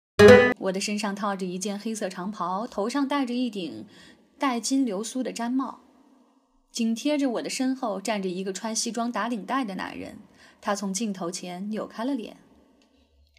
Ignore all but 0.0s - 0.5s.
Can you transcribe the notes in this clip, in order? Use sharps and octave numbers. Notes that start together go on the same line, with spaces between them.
G#3
B3